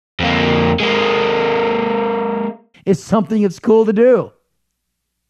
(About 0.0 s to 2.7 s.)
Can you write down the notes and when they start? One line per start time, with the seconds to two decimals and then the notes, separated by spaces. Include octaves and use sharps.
0.20 F2 A#3
0.80 G#3 A#3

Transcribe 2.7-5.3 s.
is something that's cool to do.